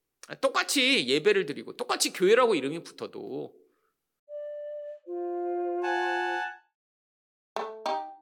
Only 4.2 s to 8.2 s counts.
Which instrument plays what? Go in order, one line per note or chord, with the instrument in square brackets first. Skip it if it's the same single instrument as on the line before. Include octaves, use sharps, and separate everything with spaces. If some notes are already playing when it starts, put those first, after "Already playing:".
[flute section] D5
F4 C5
[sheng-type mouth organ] F#5 G#5 A5
[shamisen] A3
D#4 G4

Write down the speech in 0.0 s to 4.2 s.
아, 똑같이 예배를 드리고 똑같이 교회라고 이름이 붙어도